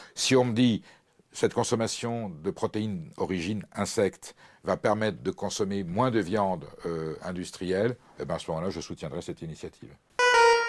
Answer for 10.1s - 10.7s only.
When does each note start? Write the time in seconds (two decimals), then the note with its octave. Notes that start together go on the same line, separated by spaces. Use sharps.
10.19 B4
10.34 A#4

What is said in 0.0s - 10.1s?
Si on me dit cette consommation de protéines origine insecte va permettre de consommer moins de viande euh, industrielle, eh ben à ce moment-là, je soutiendrai cette initiative.